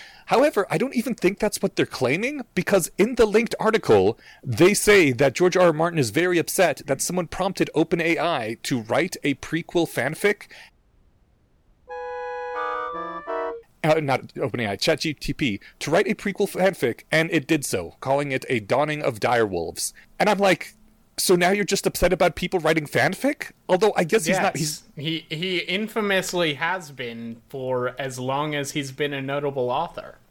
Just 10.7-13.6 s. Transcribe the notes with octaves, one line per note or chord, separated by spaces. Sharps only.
B4 G#5
D#4 A#4 F#5 D6
F3 E4 D5
D#4 F#4 A#4 E5 B5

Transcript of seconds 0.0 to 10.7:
However, I don't even think that's what they're claiming because in the linked article, they say that George R. R. Martin is very upset that someone prompted OpenAI to write a prequel fanfic.